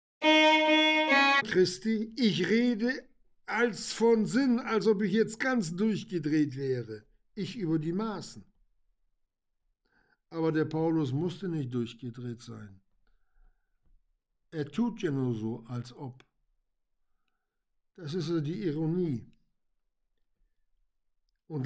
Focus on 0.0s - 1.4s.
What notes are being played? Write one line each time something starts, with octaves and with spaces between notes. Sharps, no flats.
D#4
D#4
C#4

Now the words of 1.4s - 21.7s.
Christi? Ich rede als von Sinn, als ob ich jetzt ganz durchgedreht wäre. Ich über die Maßen. Aber der Paulus musste nicht durchgedreht sein. Er tut ja nur so, als ob. Das ist ja die Ironie. Und